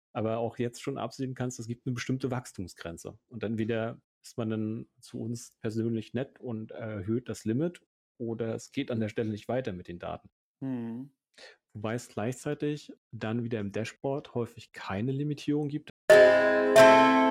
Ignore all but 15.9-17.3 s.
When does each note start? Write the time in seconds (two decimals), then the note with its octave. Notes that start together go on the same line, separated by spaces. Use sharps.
16.10 G#3 C4 E4 D#5
16.76 A3 C4 E4 A4 E5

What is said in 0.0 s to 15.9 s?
Aber auch jetzt schon absehen kannst, es gibt eine bestimmte Wachstumsgrenze. Und dann wieder ist man dann zu uns persönlich nett und erhöht das Limit oder es geht an der Stelle nicht weiter mit den Daten. Mhm. Wobei es gleichzeitig dann wieder im Dashboard häufig keine Limitierung gibt.